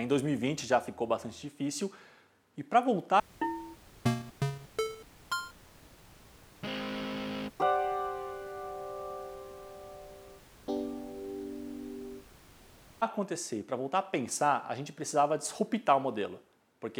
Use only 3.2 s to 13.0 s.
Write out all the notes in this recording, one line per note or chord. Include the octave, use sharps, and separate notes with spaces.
E4
B2 A#3
C#3
A4
C6 F6
G#3 C4
G4 C5 D5 F#5
B3 D4 G4